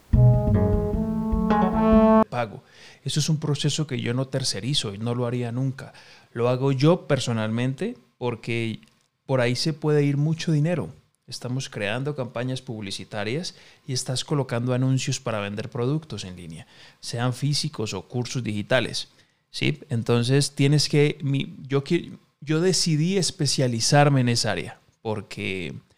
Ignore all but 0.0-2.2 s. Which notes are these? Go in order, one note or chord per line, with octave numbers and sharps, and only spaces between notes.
B2 G#3
C#3
G#2
F#2 G#3
E3
E3 A3
F#3
G#3
F#3
E3 A3
G#3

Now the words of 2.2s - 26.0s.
pago. Eso es un proceso que yo no tercerizo y no lo haría nunca. Lo hago yo personalmente porque por ahí se puede ir mucho dinero. Estamos creando campañas publicitarias y estás colocando anuncios para vender productos en línea, sean físicos o cursos digitales. ¿sí? Entonces tienes que, yo, yo decidí especializarme en esa área porque